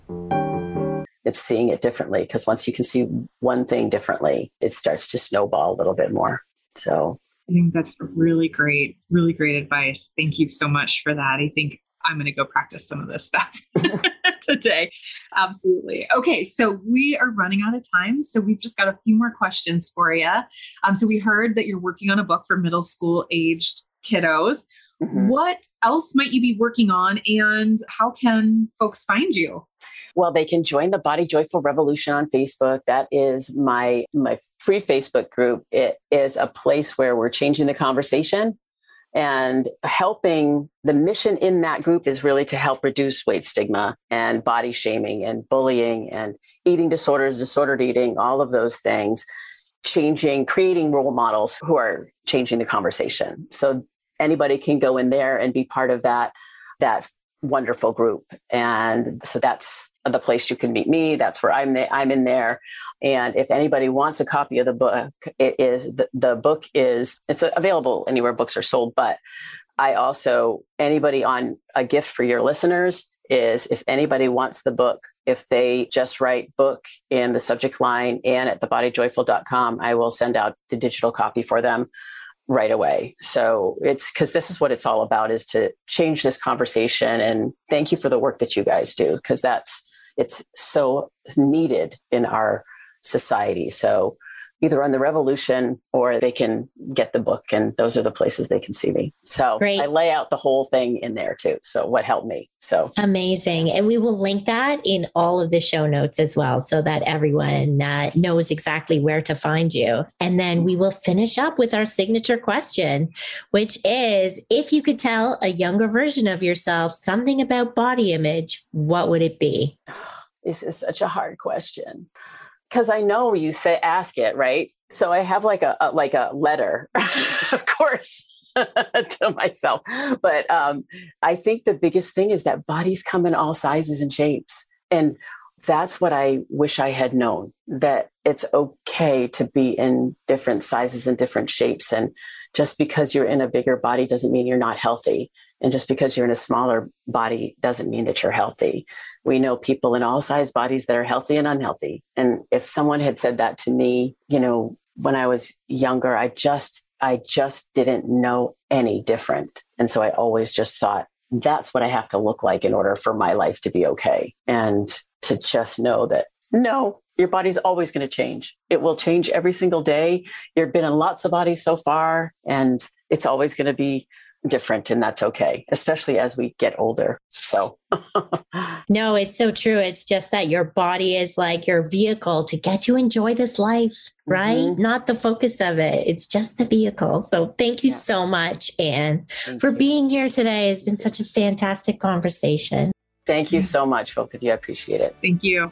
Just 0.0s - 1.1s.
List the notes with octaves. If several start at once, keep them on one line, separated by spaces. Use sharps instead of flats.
F2
D#3 G3 C#4 G5
F2
D#3 G3 C#4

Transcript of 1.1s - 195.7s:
It's seeing it differently because once you can see one thing differently it starts to snowball a little bit more. So i think that's really great really great advice. Thank you so much for that. I think i'm going to go practice some of this stuff today. Absolutely. Okay, so we are running out of time. So we've just got a few more questions for you. Um, so we heard that you're working on a book for middle school aged kiddos. Mm-hmm. What else might you be working on and how can folks find you? Well, they can join the Body Joyful Revolution on Facebook. That is my my free Facebook group. It is a place where we're changing the conversation and helping the mission in that group is really to help reduce weight stigma and body shaming and bullying and eating disorders, disordered eating, all of those things, changing, creating role models who are changing the conversation. So anybody can go in there and be part of that, that wonderful group. And so that's the place you can meet me. That's where I'm. I'm in there. And if anybody wants a copy of the book, it is the, the book is it's available anywhere books are sold. But I also anybody on a gift for your listeners is if anybody wants the book, if they just write book in the subject line and at thebodyjoyful.com, I will send out the digital copy for them right away. So it's because this is what it's all about is to change this conversation. And thank you for the work that you guys do because that's it's so needed in our society. So either on the revolution or they can get the book and those are the places they can see me. So Great. i lay out the whole thing in there too. So what helped me so. Amazing. And we will link that in all of the show notes as well so that everyone uh, knows exactly where to find you. And then we will finish up with our signature question which is if you could tell a younger version of yourself something about body image what would it be? This is such a hard question because I know you say ask it, right? So I have like a, a like a letter, of course, to myself. But um, I think the biggest thing is that bodies come in all sizes and shapes, and that's what I wish I had known. That it's okay to be in different sizes and different shapes, and just because you're in a bigger body doesn't mean you're not healthy. And just because you're in a smaller body doesn't mean that you're healthy. We know people in all size bodies that are healthy and unhealthy. And if someone had said that to me, you know, when I was younger, I just, I just didn't know any different. And so I always just thought, that's what I have to look like in order for my life to be okay. And to just know that no, your body's always going to change. It will change every single day. You've been in lots of bodies so far, and it's always going to be different and that's okay especially as we get older. So no it's so true. It's just that your body is like your vehicle to get to enjoy this life right? Mm-hmm. not the focus of it. It's just the vehicle. So thank you yeah. so much anne thank for you. being here today. It's been such a fantastic conversation. Thank you so much both of you. I appreciate it. Thank you